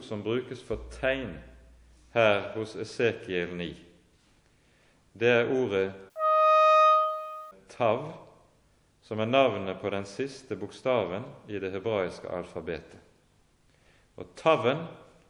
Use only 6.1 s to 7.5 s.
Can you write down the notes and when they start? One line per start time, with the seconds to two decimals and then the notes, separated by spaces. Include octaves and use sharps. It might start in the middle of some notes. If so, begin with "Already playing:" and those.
6.19 D#5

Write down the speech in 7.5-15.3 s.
tav, som er navnet på den siste bokstaven i det hebraiske alfabetet. Og taven